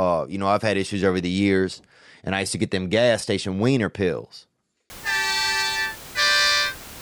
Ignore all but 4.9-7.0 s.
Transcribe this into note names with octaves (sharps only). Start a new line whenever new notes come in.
G4 A5
G4 B4 C5 D5